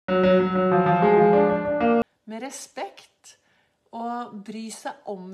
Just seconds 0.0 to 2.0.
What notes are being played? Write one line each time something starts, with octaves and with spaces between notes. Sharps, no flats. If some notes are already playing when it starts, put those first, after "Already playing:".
F#3
F#3
F#3
F#3
F3
F3
G#3
F3
D4
D4
D4
A#3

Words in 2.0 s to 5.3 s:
med respekt og bry seg om